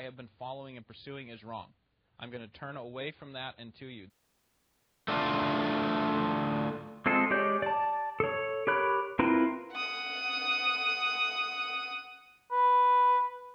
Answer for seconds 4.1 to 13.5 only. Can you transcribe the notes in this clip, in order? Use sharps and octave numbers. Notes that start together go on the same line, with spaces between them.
A3 D4 F4
G#3 C4 F4 A4
G#3 G4 C#5 D5 G6
D5 A5
A4 C#5
G4 A#4 C#5 B5 F#6
C4 E4 F4 A#4 B4
F#5 D#6
B4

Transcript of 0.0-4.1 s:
have been following and pursuing is wrong. I'm going to turn away from that and to you.